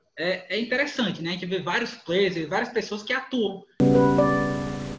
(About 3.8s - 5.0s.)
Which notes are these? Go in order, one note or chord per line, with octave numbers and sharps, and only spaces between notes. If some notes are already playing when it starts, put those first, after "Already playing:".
Already playing: C#3 G3 B3
B4
D5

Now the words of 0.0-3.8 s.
é, é interessante, né? A gente vê vários players, várias pessoas que atuam,